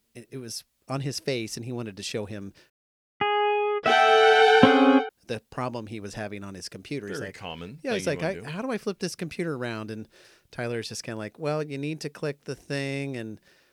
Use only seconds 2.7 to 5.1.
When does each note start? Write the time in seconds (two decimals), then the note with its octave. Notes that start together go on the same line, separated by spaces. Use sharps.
3.21 G#4
3.86 A4 E5 F#5 G5
4.63 C4 C#4 G#4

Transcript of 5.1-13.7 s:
the problem he was having on his computer. He's Very like, common Yeah, he's like, do. how do I flip this computer around? And Tyler's just kind of like, well, you need to click the thing, and